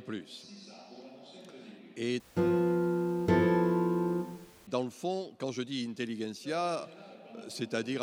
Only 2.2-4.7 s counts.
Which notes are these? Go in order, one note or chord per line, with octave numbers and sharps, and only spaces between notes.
F3 B3 F4
F3 B3 E4 A4